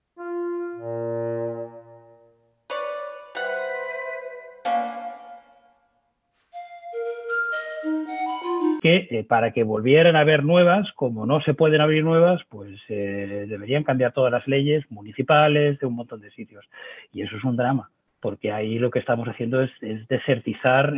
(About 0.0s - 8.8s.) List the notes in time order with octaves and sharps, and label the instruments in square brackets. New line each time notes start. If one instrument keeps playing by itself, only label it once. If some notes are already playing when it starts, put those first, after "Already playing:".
[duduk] F4
A#2
[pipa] B4 C#5 D5
[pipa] G3 F#5 [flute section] B4 C5 E5
[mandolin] A#3 [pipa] B3 C#4 D4
[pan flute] F5
A#4
A#4
F6
D#5
D#4
F#5
B5
F4
D#4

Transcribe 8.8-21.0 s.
que para que volvieran a haber nuevas, como no se pueden abrir nuevas, pues deberían cambiar todas las leyes municipales de un montón de sitios. Y eso es un drama porque ahí lo que estamos haciendo es, es desertizar